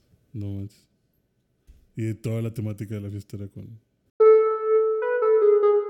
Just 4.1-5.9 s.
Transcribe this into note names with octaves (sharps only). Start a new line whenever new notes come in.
A4
B4
A4
G#4
G#4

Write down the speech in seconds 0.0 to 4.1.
No manches. Y toda la temática de la fiesta era con.